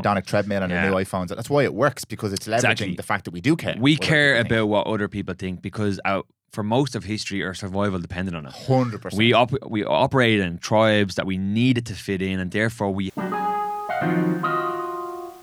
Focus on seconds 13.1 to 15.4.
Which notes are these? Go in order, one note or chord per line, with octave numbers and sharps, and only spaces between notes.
F#3 G3 A3 D4
G#4 G#5
D#5 F5 F#5
D#3 F3 F#3 C4 D#4
F4 F#4 D#5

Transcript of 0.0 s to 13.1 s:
The hedonic treadmill and Yeah. the new iPhones. That's why it works because it's leveraging Exactly. the fact that we do care. We care about what other people think because our, for most of history, our survival depended on it. Hundred percent. We op- we operated in tribes that we needed to fit in, and therefore we